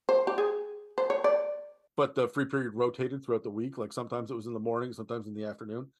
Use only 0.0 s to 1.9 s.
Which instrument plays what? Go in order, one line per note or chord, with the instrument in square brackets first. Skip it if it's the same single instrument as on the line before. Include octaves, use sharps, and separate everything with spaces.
[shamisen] C5
G4
G#4
C5
C#5
D5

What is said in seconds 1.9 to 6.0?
But the free period rotated throughout the week. Like sometimes it was in the morning, sometimes in the afternoon.